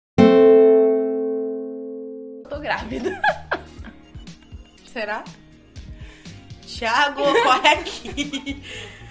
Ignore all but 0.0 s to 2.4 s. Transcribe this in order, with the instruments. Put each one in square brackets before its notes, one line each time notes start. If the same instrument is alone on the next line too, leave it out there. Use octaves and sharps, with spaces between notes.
[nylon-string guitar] A3 C4